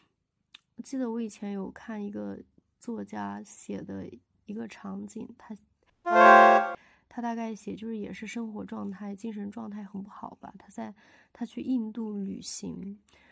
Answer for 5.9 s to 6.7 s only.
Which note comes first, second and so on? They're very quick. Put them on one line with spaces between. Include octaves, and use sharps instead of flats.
F4 A3 C5 C#5 G4